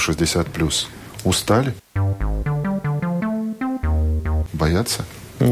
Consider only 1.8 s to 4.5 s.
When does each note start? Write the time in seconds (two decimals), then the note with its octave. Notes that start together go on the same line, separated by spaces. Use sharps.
1.96 G2
2.21 G#1
2.46 D3
2.65 G3
2.84 D3
3.02 F3
3.22 A3
3.61 C4
3.83 D#2
4.25 D#2